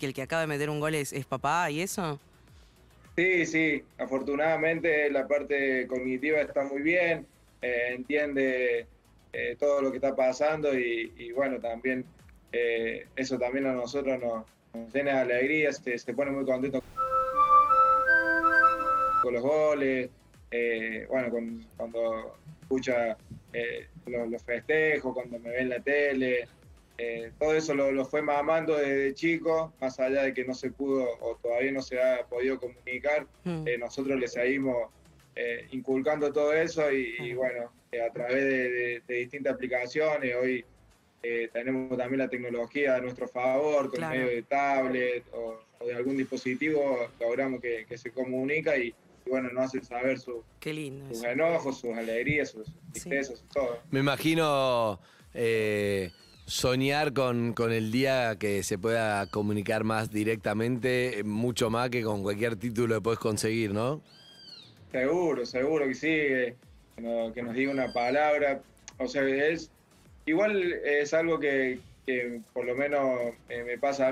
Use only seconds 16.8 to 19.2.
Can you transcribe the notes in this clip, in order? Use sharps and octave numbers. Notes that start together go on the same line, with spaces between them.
C5 E6
D4 D6
C5 E6
E4 G6
C5 E6
G6
E6
D4 E6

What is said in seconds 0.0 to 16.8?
que el que acaba de meter un gol es, es papá y eso? Sí, sí, afortunadamente la parte cognitiva está muy bien, eh, entiende eh, todo lo que está pasando y, y bueno, también eh, eso también a nosotros nos, nos llena de alegría, se, se pone muy contento